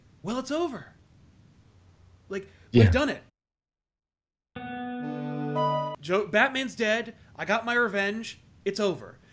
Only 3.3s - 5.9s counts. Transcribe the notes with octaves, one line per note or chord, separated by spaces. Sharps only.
B3
D3
D#5 B5